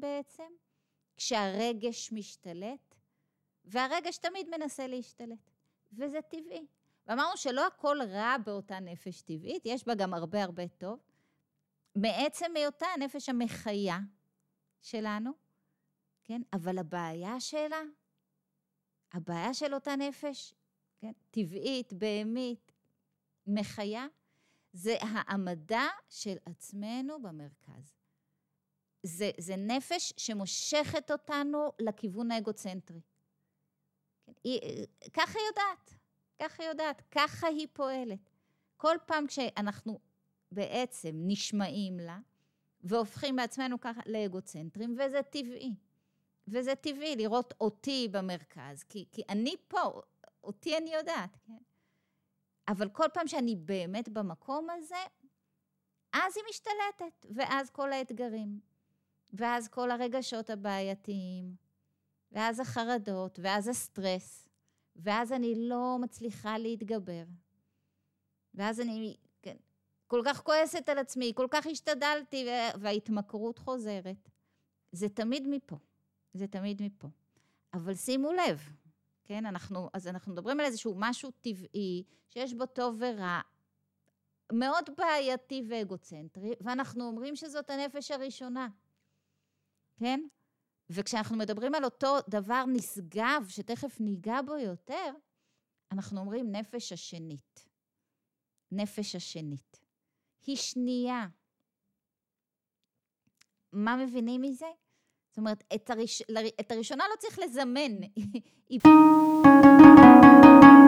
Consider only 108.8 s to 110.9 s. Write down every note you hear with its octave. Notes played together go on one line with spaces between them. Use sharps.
D#4
C#4
C#4
C#4 D#4
C#4
B3
C#4
D#4
C#4